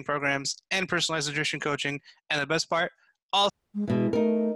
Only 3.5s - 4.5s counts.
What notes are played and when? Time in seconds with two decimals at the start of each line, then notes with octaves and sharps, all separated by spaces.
3.74 G#3
3.88 B2 E3 G#3
4.13 A3 D#4 A#4